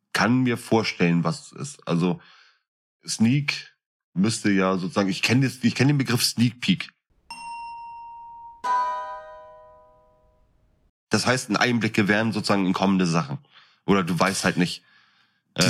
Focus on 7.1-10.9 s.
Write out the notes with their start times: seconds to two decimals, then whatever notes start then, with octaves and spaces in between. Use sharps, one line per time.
7.30 A#5
8.64 B4 D#5 G5